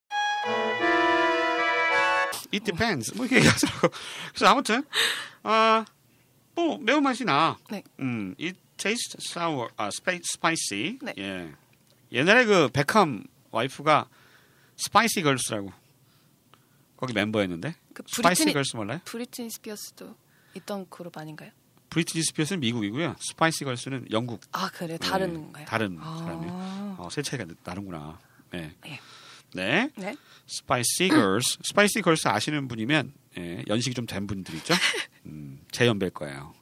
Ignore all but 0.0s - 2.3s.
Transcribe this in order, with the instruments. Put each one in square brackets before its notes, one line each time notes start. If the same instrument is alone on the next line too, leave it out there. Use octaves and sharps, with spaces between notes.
[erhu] G#5
[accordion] A#2 A3 [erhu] B4
[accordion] E4 F4 [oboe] D5
[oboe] E4 [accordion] D5
[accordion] C#5 F#5 A5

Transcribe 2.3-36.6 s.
It depends. 뭐 이렇게 얘기하더라고. 그래서 아무튼 아 뭐 매운 맛이 나. 네. 음, it tastes sour, 아 spi- spicy. 네. 예. 옛날에 그 베컴 와이프가 Spicy Girls라고 거기 멤버였는데 그 Spicy 브리트니 Girls 몰라요? 브리트니 스피어스도 있던 그룹 아닌가요? 브리트니 스피어스는 미국이고요. Spicy Girls는 영국. 아 그래 다른 네, 건가요? 다른 아. 사람이에요. 어, 세 차이가 나는구나. 네. 예. 네. 네. Spicy Girls. Spicy Girls 아시는 분이면 예, 연식이 좀 된 분들이죠. 음, 제 연배일 거예요.